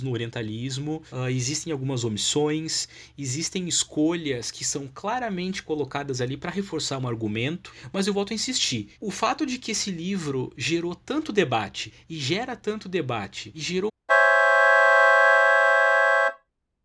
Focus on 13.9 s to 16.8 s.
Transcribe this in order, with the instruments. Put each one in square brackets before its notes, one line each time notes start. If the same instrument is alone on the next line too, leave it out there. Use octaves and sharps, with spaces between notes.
[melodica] C5 C#5 E5 G#5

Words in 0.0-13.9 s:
no orientalismo, uh, existem algumas omissões, existem escolhas que são claramente colocadas ali para reforçar um argumento, mas eu volto a insistir. O fato de que esse livro gerou tanto debate e gera tanto debate e gerou